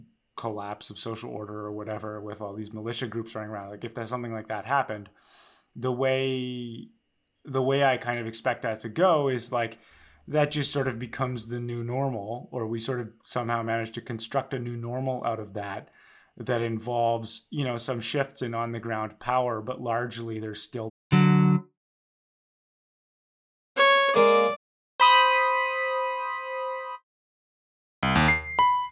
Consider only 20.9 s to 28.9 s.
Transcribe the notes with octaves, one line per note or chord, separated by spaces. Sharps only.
D3 F#3
C#5
G#3 A#3 D5
C5 B5 D#6
C2
D#2
C7
B5